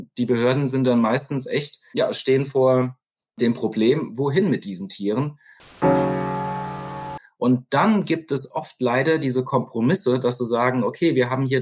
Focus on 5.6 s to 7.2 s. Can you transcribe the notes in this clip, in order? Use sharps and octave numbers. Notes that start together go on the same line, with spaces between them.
D#2 C#3 F#3 C#4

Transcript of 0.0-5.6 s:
die Behörden sind dann meistens echt, ja, stehen vor dem Problem, wohin mit diesen Tieren?